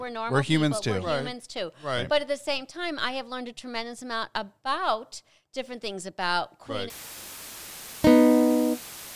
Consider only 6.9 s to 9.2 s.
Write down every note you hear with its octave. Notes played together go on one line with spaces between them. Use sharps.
B3 D#4